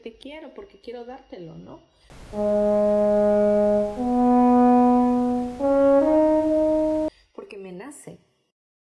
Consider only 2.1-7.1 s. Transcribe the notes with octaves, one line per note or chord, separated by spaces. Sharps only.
G#3
B3
C#4
D#4
D#4